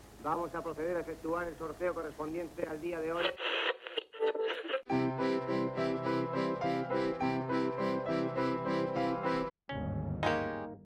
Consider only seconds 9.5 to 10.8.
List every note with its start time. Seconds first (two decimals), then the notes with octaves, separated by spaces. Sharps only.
9.69 G1 D#2 G#2 C#4
10.23 G#3 A#3 C#4 D#4 G4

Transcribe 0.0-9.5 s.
vamos a proceder a efectuar el sorteo correspondiente al día de hoy.